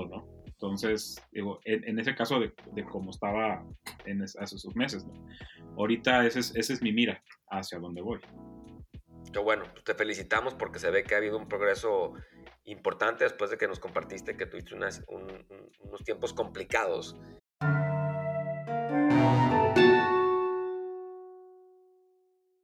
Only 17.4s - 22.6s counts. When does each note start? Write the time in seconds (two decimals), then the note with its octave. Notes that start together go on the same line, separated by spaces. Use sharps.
17.61 F#2 D3 E5
18.67 A#3
18.89 D4 C5 F#5
19.10 E2 B2 D4 B4 E5 G5 A#5
19.50 G2 A3 G4 A5
19.76 F#4 A5